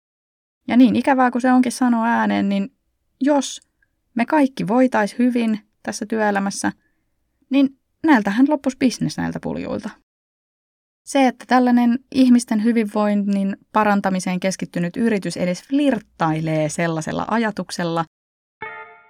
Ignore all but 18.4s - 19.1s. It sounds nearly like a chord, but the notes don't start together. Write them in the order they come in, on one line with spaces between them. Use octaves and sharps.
A4 D#5 F5